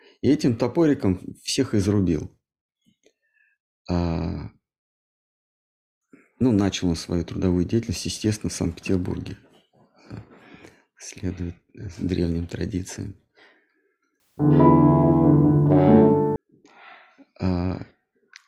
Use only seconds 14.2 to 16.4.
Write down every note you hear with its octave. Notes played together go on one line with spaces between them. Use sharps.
E2 D3
E4
D3
E4
D3
D3
F#2 D4
A3